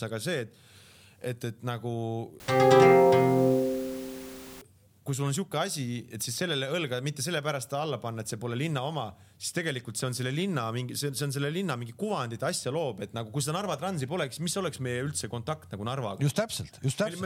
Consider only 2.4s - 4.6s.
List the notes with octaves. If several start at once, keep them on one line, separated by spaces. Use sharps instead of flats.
C3 G4
G#4
E4 G4
F3 A#3
C3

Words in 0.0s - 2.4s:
aga see, et et, et nagu